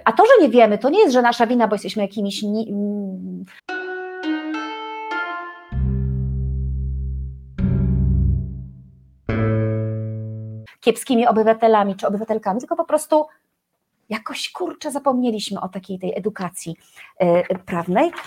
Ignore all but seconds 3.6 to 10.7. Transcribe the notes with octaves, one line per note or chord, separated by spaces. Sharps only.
F#4
D#4
A4
F4
C2
C2 F#2
A2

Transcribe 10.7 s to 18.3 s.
kiepskimi obywatelami czy obywatelkami, tylko po prostu jakoś kurczę zapomnieliśmy o takiej tej edukacji yy, prawnej,